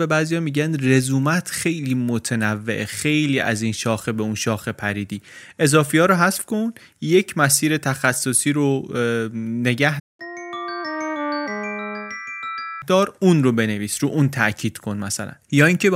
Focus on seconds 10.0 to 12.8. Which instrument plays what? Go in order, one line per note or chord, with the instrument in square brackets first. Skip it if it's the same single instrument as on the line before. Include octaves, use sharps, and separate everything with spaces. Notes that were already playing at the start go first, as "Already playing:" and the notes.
[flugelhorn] F4 [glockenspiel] A#6
[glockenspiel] C#7
D6
G6
[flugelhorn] D#4 [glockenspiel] A#6
[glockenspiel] C#7
[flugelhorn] D4 [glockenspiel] D6
[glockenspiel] G6
[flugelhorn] G#3 [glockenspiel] B6
[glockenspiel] D7
E6
G#6
B6
D7
E6
G#6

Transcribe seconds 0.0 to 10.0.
به بعضیا میگن رزومت خیلی متنوع خیلی از این شاخه به اون شاخه پریدی. اضافی ها رو حذف کن یک مسیر تخصصی رو نگه